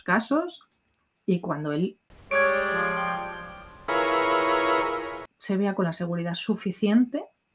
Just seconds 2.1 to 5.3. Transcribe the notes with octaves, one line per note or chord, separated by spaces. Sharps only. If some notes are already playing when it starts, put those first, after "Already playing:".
G3 G#3 C#5 D5 G#6 D7
F3
D5 G5
E4 F4 G#4 A#4 B4 C#5